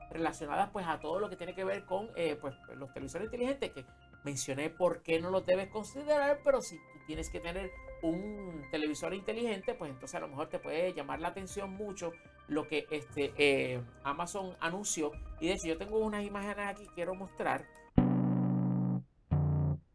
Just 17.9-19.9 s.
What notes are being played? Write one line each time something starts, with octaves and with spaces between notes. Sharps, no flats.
C3 F#3 B3 D4
F2 D3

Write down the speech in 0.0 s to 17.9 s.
relacionadas pues a todo lo que tiene que ver con eh, pues, los televisores inteligentes que mencioné por qué no los debes considerar, pero si tienes que tener un televisor inteligente, pues entonces a lo mejor te puede llamar la atención mucho lo que este, Amazon anunció. Y de hecho yo tengo unas imágenes aquí que quiero mostrar